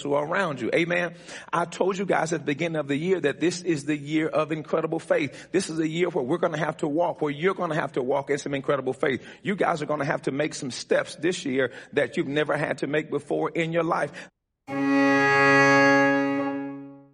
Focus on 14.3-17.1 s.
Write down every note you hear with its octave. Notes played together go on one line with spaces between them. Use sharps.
C#3 C#4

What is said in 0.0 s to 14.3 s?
who are around you. Amen. I told you guys at the beginning of the year that this is the year of incredible faith. This is a year where we're going to have to walk, where you're going to have to walk in some incredible faith. You guys are going to have to make some steps this year that you've never had to make before in your life.